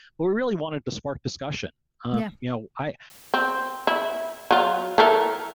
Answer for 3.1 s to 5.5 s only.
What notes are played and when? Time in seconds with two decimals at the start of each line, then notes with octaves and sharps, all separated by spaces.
3.34 C4
3.87 E4
4.51 F#3 F4
4.98 E3 A4 A#4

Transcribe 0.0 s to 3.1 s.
but we really wanted to spark discussion. Um, Yeah. You know, I,